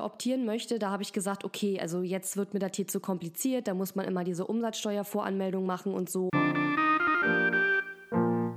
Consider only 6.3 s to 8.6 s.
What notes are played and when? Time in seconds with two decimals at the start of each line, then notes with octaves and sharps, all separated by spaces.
6.33 D3 F3 C4 D4 D#4
6.55 D4
6.77 D#4
7.00 F4
7.07 D#4
7.15 F4
7.22 F3 A#3 D4 G4
7.53 G4
8.12 A#2 F3 A#3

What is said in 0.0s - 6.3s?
optieren möchte, da habe ich gesagt, okay, also jetzt wird mir das hier zu kompliziert, da muss man immer diese Umsatzsteuervoranmeldung machen und so.